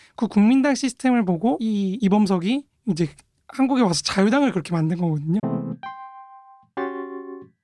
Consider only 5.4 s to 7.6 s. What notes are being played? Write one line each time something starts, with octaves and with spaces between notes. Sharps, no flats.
C3 E3 G#3 A3 B3 C4
G5 C6
C#4 F#4 G4 C6 C#6 A6